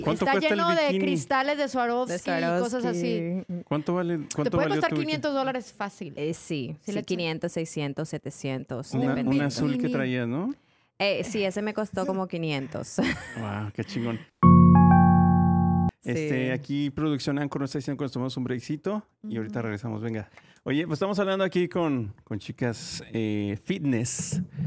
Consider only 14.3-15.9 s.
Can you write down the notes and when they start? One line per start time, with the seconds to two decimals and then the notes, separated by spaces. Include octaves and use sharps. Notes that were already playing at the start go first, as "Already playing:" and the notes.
14.43 F#2 C#3 F3 A#3 C#6
14.75 G#5
14.91 G5